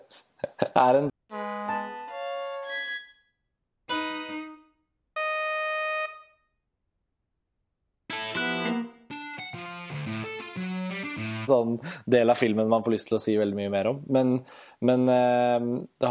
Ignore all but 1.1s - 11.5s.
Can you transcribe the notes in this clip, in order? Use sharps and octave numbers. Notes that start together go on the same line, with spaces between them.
G#3 B4
B3 A5
C#5 F5
G#6 B6
D#4 B4
D#5
E4 A4
F3 B3 E4 G4 F#6
A#3
D4
F#5
F3
D2
A2
A4
F4
F#3
G3
D4
A2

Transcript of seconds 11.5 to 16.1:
sånn del av filmen man får lyst til å si veldig mye mer om. Men, men eh, det